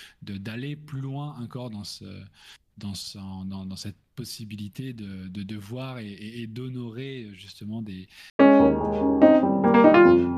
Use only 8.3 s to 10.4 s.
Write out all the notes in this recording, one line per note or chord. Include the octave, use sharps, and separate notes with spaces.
G#3 C#4
D#2
G#3
C#4
C4 D#4
G3
G3 A#3
A#3
G3 D#4
F4
F2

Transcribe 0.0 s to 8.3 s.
d'aller plus loin encore dans ce dans, dans, dans cette possibilité de, de, voir et, d'honorer justement des,